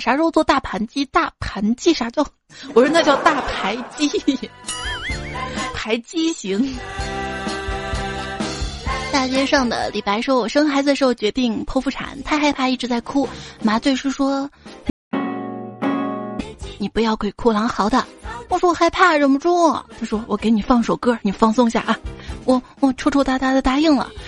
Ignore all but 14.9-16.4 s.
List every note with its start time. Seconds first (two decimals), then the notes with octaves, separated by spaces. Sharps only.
15.13 A#2 G#3 C#4 F#4 C#5
15.82 A#2 G#3 C#4 F#4 C#5